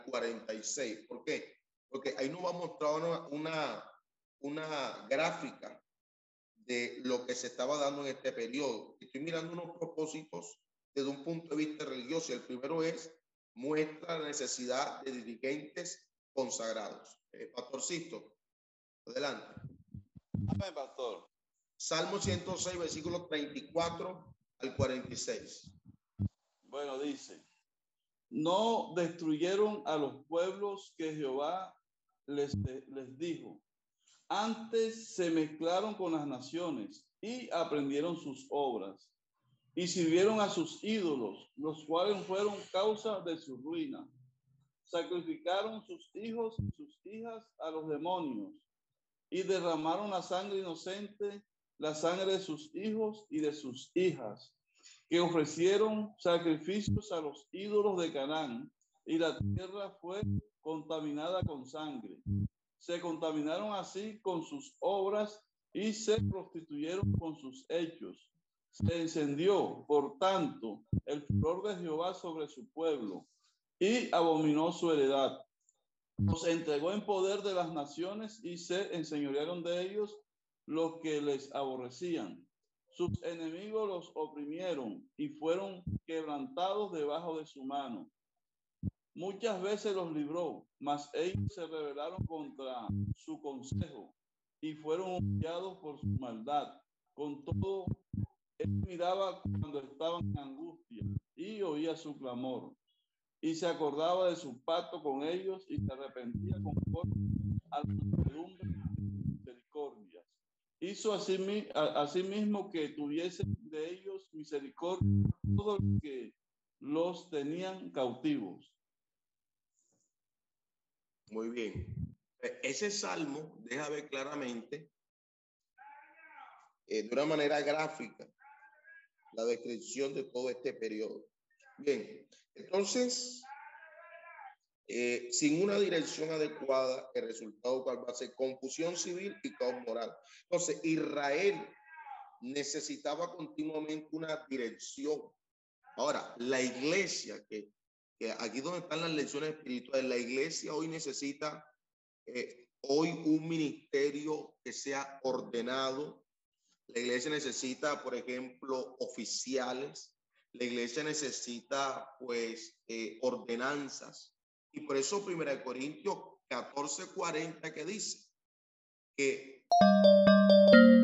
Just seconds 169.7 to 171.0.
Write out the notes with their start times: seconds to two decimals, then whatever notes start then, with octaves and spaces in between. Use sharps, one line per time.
169.72 F5
169.81 G3 D#5
170.04 D5
170.27 G3 D#5
170.50 D5
170.68 D5
170.72 A#3 C5